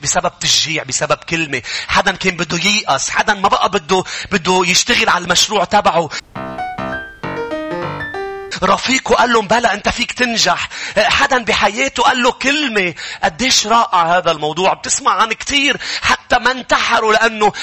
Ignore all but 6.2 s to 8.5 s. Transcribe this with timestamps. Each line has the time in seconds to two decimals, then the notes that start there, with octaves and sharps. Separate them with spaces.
6.35 C2
6.58 F#5
6.78 C2
6.92 G6
7.24 F#1
7.36 A#4
7.51 D#4
7.71 F3
7.82 G1
8.00 A6
8.14 G4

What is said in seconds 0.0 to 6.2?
بسبب تشجيع بسبب كلمة. حدا كان بده ييأس حدا ما بقى بده بده يشتغل على المشروع تبعه.